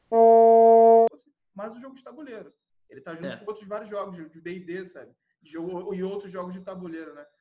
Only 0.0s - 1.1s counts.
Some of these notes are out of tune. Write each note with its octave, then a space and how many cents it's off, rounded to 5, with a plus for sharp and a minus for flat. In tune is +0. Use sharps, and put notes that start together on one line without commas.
A#3 -40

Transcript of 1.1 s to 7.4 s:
fosse mais um jogo de tabuleiro. Ele tá junto é. com outros vários jogos de D&D, sabe? De jogo, e outros jogos de tabuleiro, né?